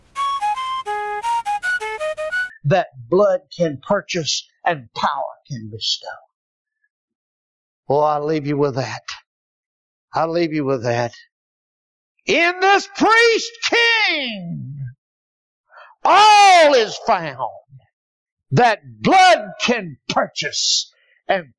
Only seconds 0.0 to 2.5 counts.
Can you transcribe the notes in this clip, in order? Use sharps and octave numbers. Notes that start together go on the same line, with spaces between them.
C#6
G#5
C6
G#4
A#5
G#5
F#6
A4
D#5
D#5
F#6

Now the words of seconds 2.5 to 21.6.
that blood can purchase and power can bestow. Oh, well, I'll leave you with that. I'll leave you with that. In this priest king, all is found that blood can purchase and